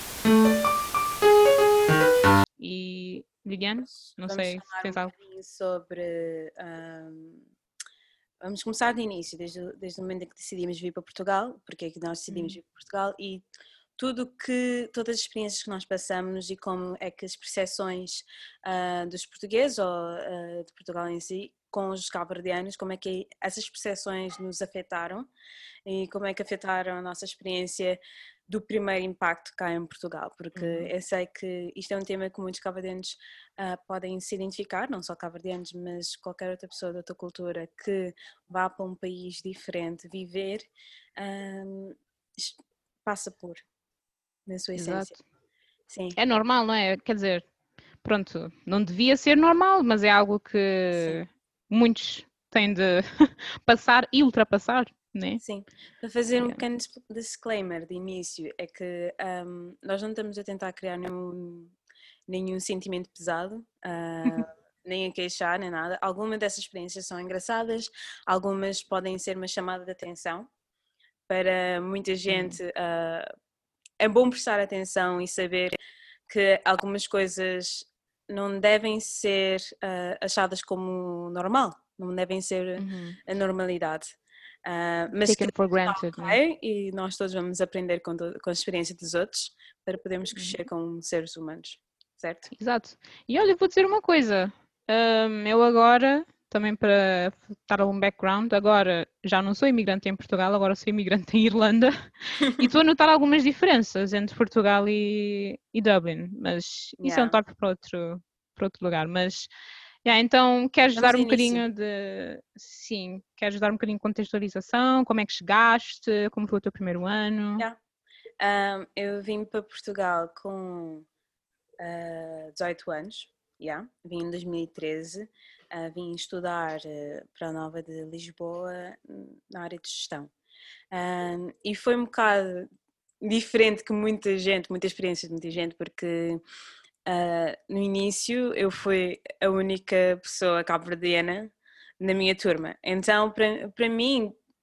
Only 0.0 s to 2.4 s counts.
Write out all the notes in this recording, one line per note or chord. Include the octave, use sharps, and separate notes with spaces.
A3
D5
D6
D6
G#4
C#5
G#4
D#3
B4
G2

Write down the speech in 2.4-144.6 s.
E Liliane, não Vamos sei se tens um algo. sobre. ahm, vamos começar do início, desde, o- desde o momento em que decidimos vir para Portugal, porque é que nós decidimos Uhum. vir para Portugal e tudo que, todas as experiências que nós passamos e como é que as percepções ah, dos portugueses ou ah, de Portugal em si com os cabo-verdianos, como é que essas percepções nos afetaram e como é que afetaram a nossa experiência do primeiro impacto cá em Portugal, porque Uhum. eu sei que isto é um tema que muitos cabo-verdianos ah, podem se identificar, não só cabo-verdianos, mas qualquer outra pessoa de outra cultura que vá para um país diferente viver, es- passa por, na sua essência. Exato. Sim, É normal, não é? Quer dizer, pronto, não devia ser normal, mas é algo que muitos têm de passar e ultrapassar, né? sim. Para fazer um Yeah. pequeno dis- disclaimer de início, é que ahm, nós não estamos a tentar criar nenhum, nenhum sentimento pesado, ah, nem a queixar, nem nada. Algumas dessas experiências são engraçadas, algumas podem ser uma chamada de atenção. Para muita gente, ah, é bom prestar atenção e saber que algumas coisas não devem ser ah, achadas como normal, não devem ser Uhum. a normalidade. Ah, mas Taken que for está granted, né? ok e nós todos vamos aprender com, com a experiência dos outros para podermos crescer como seres humanos, certo? Exato. E olha, vou dizer uma coisa. hum, eu agora, também para dar algum background, agora já não sou imigrante em Portugal, agora sou imigrante em Irlanda e estou a notar algumas diferenças entre Portugal e, e Dublin, mas isso é um Yeah. tópico para outro, para outro lugar. Mas Yeah, então, queres Vamos dar um bocadinho de. Sim, queres dar um bocadinho de contextualização? Como é que chegaste? Como foi o teu primeiro ano? Yeah. Um, eu vim para Portugal com uh, 18 anos, yeah. vim em 2013, uh, vim estudar uh, para a Nova de Lisboa na área de gestão. E foi um bocado diferente que muita gente, muita experiência de muita gente, porque Uh, no início eu fui a única pessoa cabo-verdiana na minha turma. Então, para mim,